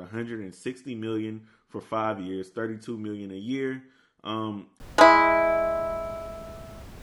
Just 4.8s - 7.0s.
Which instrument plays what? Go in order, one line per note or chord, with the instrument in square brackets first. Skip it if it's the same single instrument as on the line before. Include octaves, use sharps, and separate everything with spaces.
[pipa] G#3 E4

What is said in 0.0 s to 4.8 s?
160 million for five years, 32 million a year. Um,